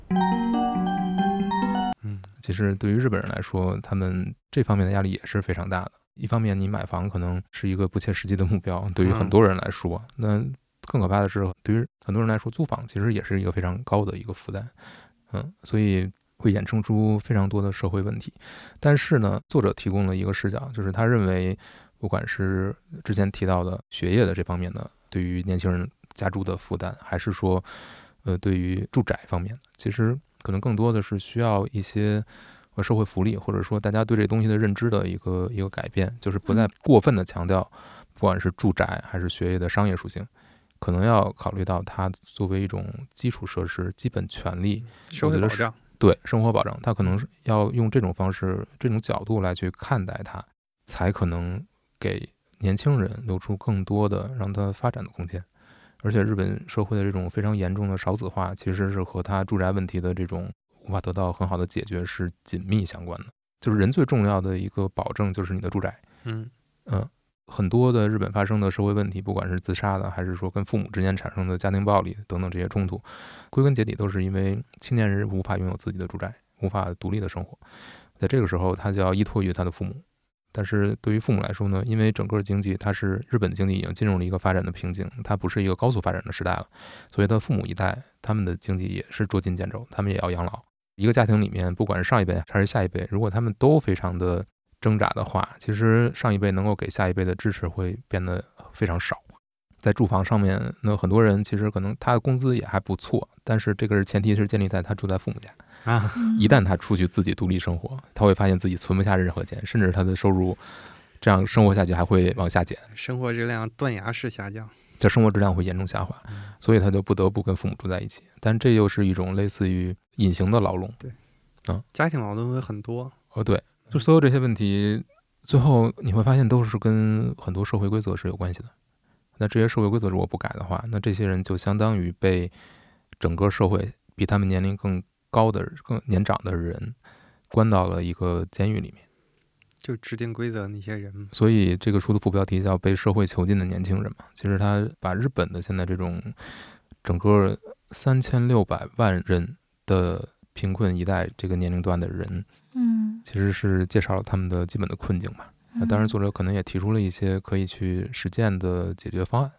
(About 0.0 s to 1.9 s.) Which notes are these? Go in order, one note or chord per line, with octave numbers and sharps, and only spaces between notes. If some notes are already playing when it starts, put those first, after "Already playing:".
F#3
G5
A#5
A#3
D4 F#5
F#3
G5
F#3
G3 G5
G3
A#5
B3
F#5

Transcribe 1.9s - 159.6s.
嗯，其实对于日本人来说，他们这方面的压力也是非常大的。一方面，你买房可能是一个不切实际的目标，对于很多人来说，那更可怕的是，对于很多人来说，租房其实也是一个非常高的一个负担。嗯，所以会衍生出非常多的社会问题。但是呢，作者提供了一个视角，就是他认为，不管是之前提到的学业的这方面的，对于年轻人加住的负担，还是说，呃，对于住宅方面，其实。可能更多的是需要一些呃社会福利，或者说大家对这东西的认知的一个一个改变，就是不再过分的强调，不管是住宅还是学业的商业属性，可能要考虑到它作为一种基础设施、基本权利、社会保障，对生活保障，它可能是要用这种方式、这种角度来去看待它，才可能给年轻人留出更多的让他发展的空间。而且日本社会的这种非常严重的少子化，其实是和他住宅问题的这种无法得到很好的解决是紧密相关的。就是人最重要的一个保证就是你的住宅。嗯嗯，很多的日本发生的社会问题，不管是自杀的，还是说跟父母之间产生的家庭暴力等等这些冲突，归根结底都是因为青年人无法拥有自己的住宅，无法独立的生活。在这个时候，他就要依托于他的父母。但是对于父母来说呢，因为整个经济它是日本经济已经进入了一个发展的瓶颈，它不是一个高速发展的时代了，所以他父母一代他们的经济也是捉襟见肘，他们也要养老。一个家庭里面，不管是上一辈还是下一辈，如果他们都非常的挣扎的话，其实上一辈能够给下一辈的支持会变得非常少。在住房上面，那很多人其实可能他的工资也还不错，但是这个是前提是建立在他住在父母家。啊，一旦他出去自己独立生活，他会发现自己存不下任何钱，甚至他的收入这样生活下去还会往下减，生活质量断崖式下降，就生活质量会严重下滑，所以他就不得不跟父母住在一起。但这又是一种类似于隐形的牢笼，对，啊，家庭矛盾会很多。哦，对，就所有这些问题，最后你会发现都是跟很多社会规则是有关系的。那这些社会规则如果不改的话，那这些人就相当于被整个社会比他们年龄更。高的更年长的人关到了一个监狱里面，就制定规则那些人。所以这个书的副标题叫“被社会囚禁的年轻人”嘛。其实他把日本的现在这种整个三千六百万人的贫困一代这个年龄段的人，嗯，其实是介绍了他们的基本的困境吧。那当然，作者可能也提出了一些可以去实践的解决方案。